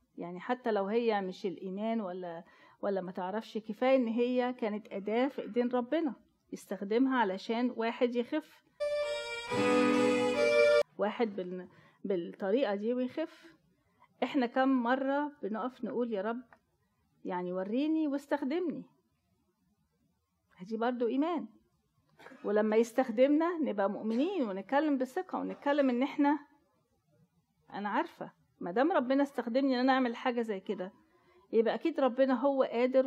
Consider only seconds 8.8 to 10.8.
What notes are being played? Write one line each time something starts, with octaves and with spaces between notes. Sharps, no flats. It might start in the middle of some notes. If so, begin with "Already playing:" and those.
Already playing: D5
A#4
B2 G#3 B3 D4 G#4 B4
G#4 B4
A#4 D5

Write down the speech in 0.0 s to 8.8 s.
يعني حتى لو هي مش الإيمان ولا ولا ما تعرفش كفاية إن هي كانت أداة في إيدين ربنا. يستخدمها علشان واحد يخف